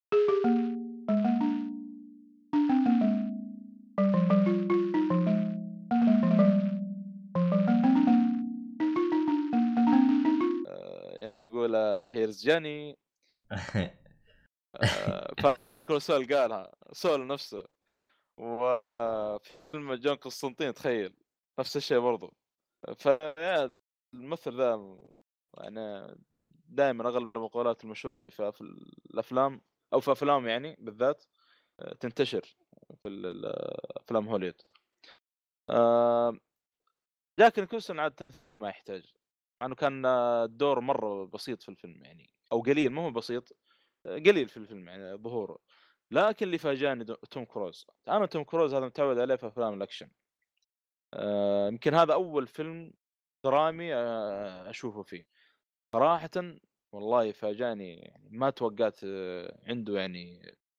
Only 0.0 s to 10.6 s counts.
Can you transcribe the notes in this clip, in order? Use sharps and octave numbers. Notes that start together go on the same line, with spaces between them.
G#4
G4
A#3
G#3
A#3
D4
D4
C4
A#3
G#3
G3
F3
G3
F4
F4
D#4
F3
G#3
A#3
A#3
G#3
F3
G#3
G3
F3
G3
A#3
C4
D4
A#3
D#4
F4
D#4
D4
A#3
A#3
D4
C4
D4
D#4
F4